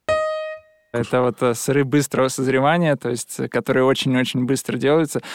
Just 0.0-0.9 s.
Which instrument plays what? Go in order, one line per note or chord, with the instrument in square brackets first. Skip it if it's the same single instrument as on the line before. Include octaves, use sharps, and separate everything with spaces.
[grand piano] D#5